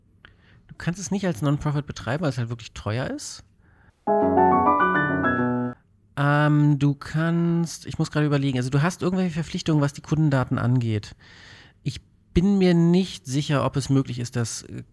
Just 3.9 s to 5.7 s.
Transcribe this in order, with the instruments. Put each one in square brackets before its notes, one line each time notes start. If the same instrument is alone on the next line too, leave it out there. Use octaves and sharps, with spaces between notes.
[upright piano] G#3 [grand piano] E5 G#5
[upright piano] F#2
[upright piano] F#3 [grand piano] F#5 A5
[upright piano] E2 [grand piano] A5 C#6
[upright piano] D4 [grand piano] B5 D6
[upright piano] F#3 [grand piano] D6 F#6
[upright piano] D3 [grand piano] F#6 A6
[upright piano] F#2
[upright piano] B2 [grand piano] E6 G#6
[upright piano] B2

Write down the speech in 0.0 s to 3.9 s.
Du kannst es nicht als Non-Profit betreiben, weil es halt wirklich teuer ist.